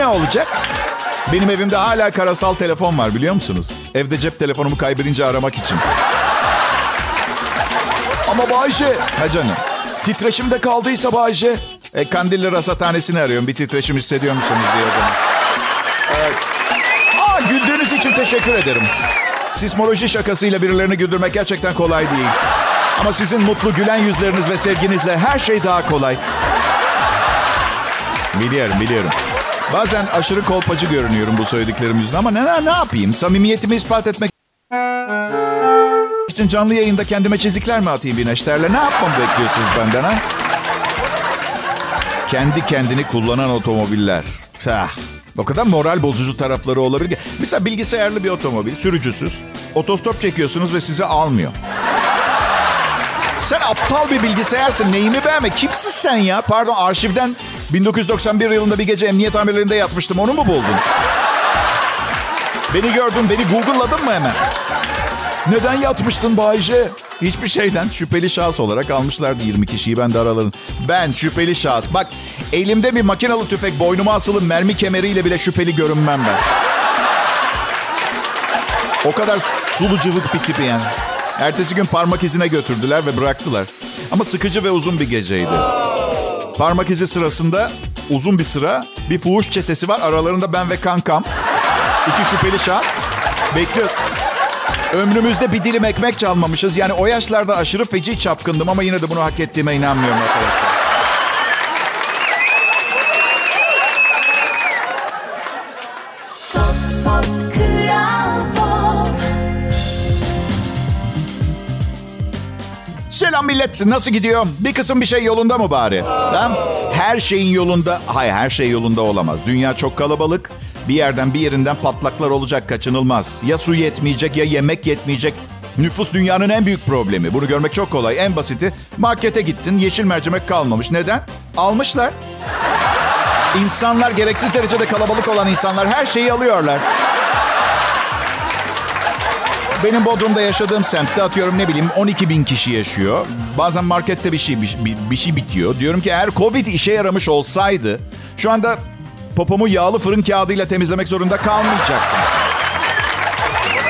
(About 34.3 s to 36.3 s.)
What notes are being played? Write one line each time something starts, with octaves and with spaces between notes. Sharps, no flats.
B3
G#3
C#3 A4
C4